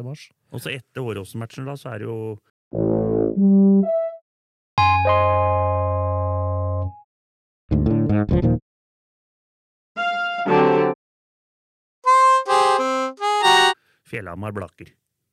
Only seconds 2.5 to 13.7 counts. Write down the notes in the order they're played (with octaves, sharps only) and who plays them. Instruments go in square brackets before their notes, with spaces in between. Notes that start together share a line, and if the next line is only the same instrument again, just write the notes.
[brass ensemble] A1
G3
E5
[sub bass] F#2 [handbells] G#5 [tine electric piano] C6
[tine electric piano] C5 D#5 C6
[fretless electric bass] D2 G#2
A2 D3
G#2
D#1 C#2 F3
D#1 A#2 D#3 F3
[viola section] F5
D3 F#3 C4 G4 A5
[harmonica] C5 C6
G4 G#4 C5
C4
G#4
F#4 G4 A#5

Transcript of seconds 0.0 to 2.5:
mars. Og så etter Åråsen-matchen da, så er det jo